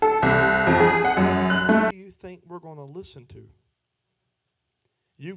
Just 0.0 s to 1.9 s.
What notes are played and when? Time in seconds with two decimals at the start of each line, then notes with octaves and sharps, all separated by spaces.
0.02 A4
0.22 C2
0.67 F2
0.80 G#4
1.05 F#5
1.17 F#2
1.50 F#6
1.69 A3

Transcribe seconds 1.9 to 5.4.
you think we're going to listen to? You